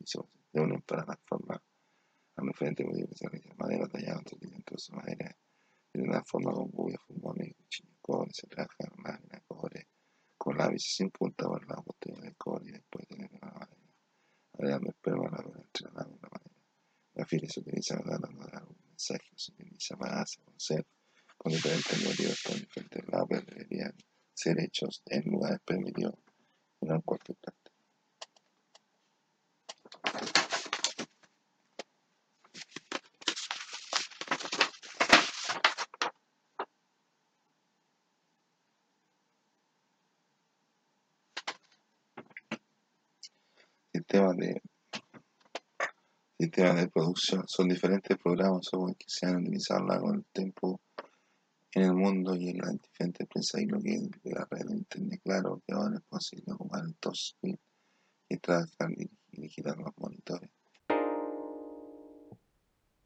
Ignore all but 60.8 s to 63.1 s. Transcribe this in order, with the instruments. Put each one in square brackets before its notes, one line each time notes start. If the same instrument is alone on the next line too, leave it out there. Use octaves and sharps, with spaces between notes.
[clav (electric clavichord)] D4 D#4 F4 G#4 A#4 C5